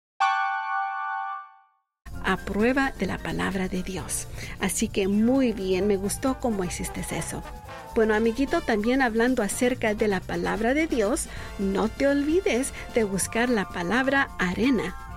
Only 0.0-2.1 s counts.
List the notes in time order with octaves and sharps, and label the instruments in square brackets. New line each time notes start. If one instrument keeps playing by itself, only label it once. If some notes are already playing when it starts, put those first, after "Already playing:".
[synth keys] G5 A5 C#6 D6 F#6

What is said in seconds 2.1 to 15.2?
a prueba de la palabra de Dios. Así que muy bien, me gustó cómo hiciste eso. Bueno, amiguito, también hablando acerca de la palabra de Dios, no te olvides de buscar la palabra arena